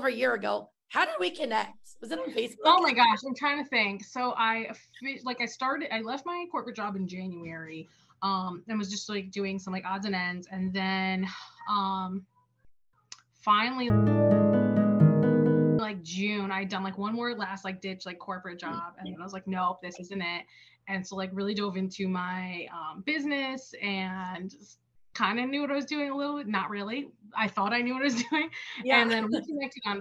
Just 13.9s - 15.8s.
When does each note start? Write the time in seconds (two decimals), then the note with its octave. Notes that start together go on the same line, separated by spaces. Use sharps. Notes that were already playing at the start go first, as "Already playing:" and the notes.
Already playing: A2 G#3
14.07 D4
14.31 G#3
14.53 B3
14.76 G#3
15.00 D#3
15.23 B3
15.46 B3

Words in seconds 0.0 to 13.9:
over a year ago. How did we connect? Was it on Facebook? Oh my gosh, I'm trying to think. So I like I started I left my corporate job in January um and was just like doing some like odds and ends and then um finally